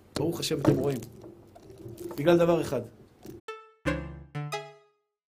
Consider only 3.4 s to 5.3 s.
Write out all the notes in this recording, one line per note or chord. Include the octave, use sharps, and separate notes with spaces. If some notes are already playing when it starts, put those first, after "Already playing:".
A4
C#2 E3 D4 C5 C#5 E7
D3
G#4 E5 D#6